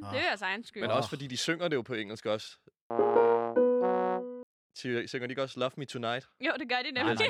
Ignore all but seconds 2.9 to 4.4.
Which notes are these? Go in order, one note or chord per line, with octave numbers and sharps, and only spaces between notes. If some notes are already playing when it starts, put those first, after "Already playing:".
Already playing: A#2
G#4
A#4
B3 B4
F#3